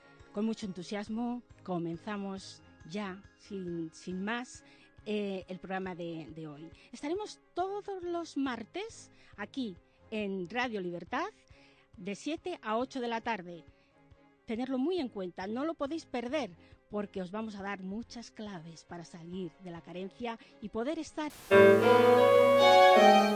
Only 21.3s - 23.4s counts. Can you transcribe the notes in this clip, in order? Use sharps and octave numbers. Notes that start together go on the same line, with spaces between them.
A2 G3
A#3 B3
C#5
F#4 F#5 G#5
G#3 A3 D#5 G5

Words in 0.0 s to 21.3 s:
con mucho entusiasmo, comenzamos ya, sin, más, eh, el programa de, de hoy. Estaremos todos los martes aquí en Radio Libertad de 7 a 8 de la tarde. Tenerlo muy en cuenta, no lo podéis perder porque os vamos a dar muchas claves para salir de la carencia y poder estar